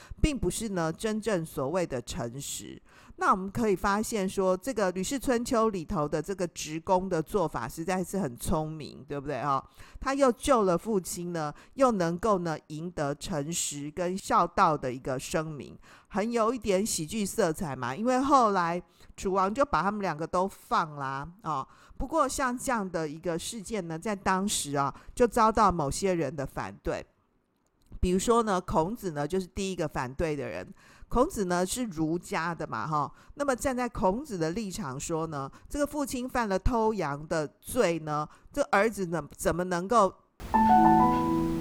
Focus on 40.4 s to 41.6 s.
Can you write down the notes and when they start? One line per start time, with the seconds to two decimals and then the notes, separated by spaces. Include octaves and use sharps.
40.54 A3 A5
40.69 F#5
40.76 E3
40.85 A5
40.99 B3 B5
41.23 E3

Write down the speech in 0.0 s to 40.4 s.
并不是呢真正所谓的诚实。那我们可以发现说，这个《吕氏春秋》里头的这个职工的做法，实在是很聪明，对不对啊、哦？他又救了父亲呢，又能够呢赢得诚实跟孝道的一个声名，很有一点喜剧色彩嘛。因为后来楚王就把他们两个都放啦啊、哦。不过像这样的一个事件。呢，在当时啊，就遭到某些人的反对。比如说呢，孔子呢，就是第一个反对的人。孔子呢是儒家的嘛，哈。那么站在孔子的立场说呢，这个父亲犯了偷羊的罪呢，这儿子呢怎么能够